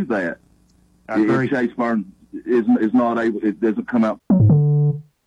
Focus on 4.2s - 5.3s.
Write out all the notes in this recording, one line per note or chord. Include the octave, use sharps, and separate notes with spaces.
F#3
G#2
D3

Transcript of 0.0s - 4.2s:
that. I agree. Chase Burns is is not able, it doesn't come out